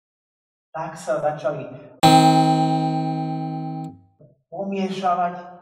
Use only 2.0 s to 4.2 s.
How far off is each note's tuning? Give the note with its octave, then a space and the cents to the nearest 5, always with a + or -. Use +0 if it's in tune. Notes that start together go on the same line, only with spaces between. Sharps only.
D#3 +35 C4 +0